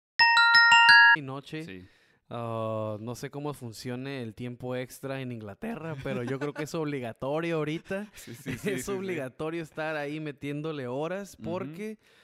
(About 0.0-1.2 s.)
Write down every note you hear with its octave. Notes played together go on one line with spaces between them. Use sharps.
A#5 A#6
F6
F6 A#6
A#5 F7
F#6 G#6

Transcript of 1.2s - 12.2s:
y noche. Sí. Ah, no sé cómo funcione el tiempo extra en Inglaterra, pero yo creo que es obligatorio ahorita. Sí, sí, sí, es obligatorio estar ahí metiéndole horas porque